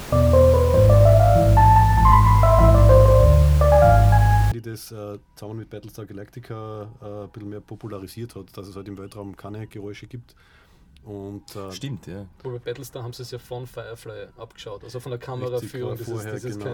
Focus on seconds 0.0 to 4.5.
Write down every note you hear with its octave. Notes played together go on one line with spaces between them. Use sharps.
E2 B2 D5
C5
B4
G#1 G#2 E3 C5
D5
E5
F5
A1 G#2 E3
A5
A5
G#1 G#2 E3 A5
C6
B5
C6
E5
A1 G#2 E3 E5
D5
C5
C5
D2 D3
D5
G#5
G#1 G#2 E3 F5
G#5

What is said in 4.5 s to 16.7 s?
die das äh, zusammen mit Battlestar Galactica äh, ein bisschen mehr popularisiert hat, dass es halt im Weltraum keine Geräusche gibt. Und äh, Stimmt, ja. Wo bei Battlestar haben sie es ja von Firefly abgeschaut. Also von der Kameraführung, das ist, das ist genau.